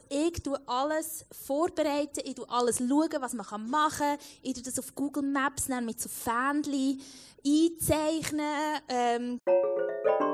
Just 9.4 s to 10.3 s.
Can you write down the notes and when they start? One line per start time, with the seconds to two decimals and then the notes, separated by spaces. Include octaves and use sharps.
9.47 F4 C#5 F#5 A5 A#5
9.63 G#4
9.76 G#4 C5
9.89 E5
10.04 A4 C5 D5 D#5 G5 B5
10.20 D4 G4 A#5 C6 C#6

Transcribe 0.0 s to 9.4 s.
ich tue alles vorbereiten, ich tue alles schauen, was man machen kann. Ich tue das auf Google Maps nehmen, mit so Fähnchen einzeichnen, ähm,